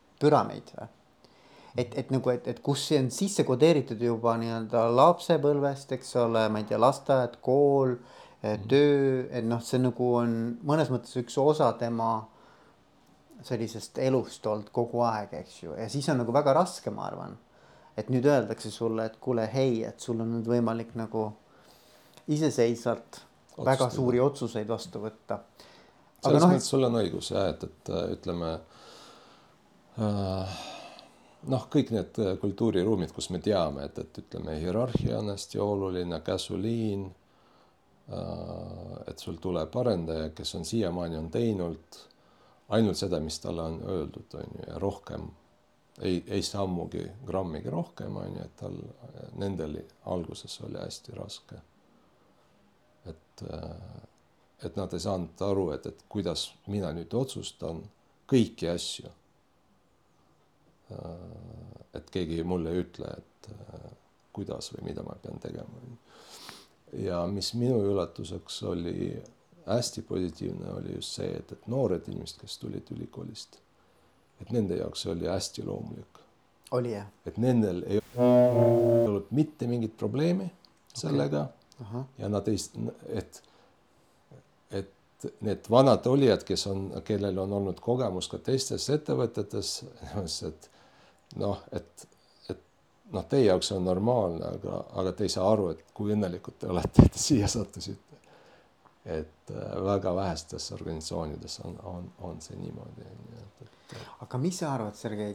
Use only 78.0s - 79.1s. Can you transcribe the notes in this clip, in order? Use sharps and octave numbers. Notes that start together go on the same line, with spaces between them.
B2
A#2
A#2